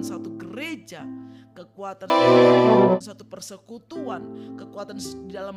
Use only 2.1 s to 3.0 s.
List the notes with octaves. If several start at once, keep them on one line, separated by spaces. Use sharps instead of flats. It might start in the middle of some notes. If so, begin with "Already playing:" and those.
Already playing: C4 E4 B4 D5
B2
A3
G3
F#3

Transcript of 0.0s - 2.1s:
satu gereja, kekuatan